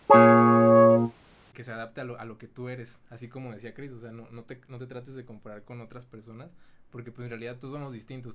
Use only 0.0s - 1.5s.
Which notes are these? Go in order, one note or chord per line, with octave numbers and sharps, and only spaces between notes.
A#2 G#4 C#5